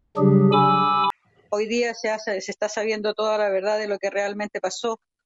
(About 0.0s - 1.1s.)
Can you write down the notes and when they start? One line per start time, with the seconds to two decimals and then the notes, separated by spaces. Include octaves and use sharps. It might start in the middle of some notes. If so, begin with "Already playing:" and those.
0.17 C#3 F#3 G3 D4 G4 G#4
0.53 G#5 B5 D6 E6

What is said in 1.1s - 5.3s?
hoy día se, hace, se está sabiendo toda la verdad de lo que realmente pasó,